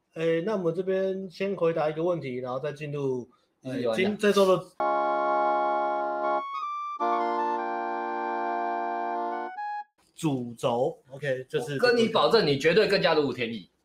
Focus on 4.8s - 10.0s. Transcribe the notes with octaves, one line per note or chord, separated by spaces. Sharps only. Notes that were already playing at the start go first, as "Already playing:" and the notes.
Already playing: G#3 C#4 F4 C#6
C#6
D#6
D6
A#3 D4 F4 D6
C#6
C6
A5
G5
F#5
G#5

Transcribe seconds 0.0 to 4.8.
诶，那我们这边先回答一个问题，然后再进入今这周的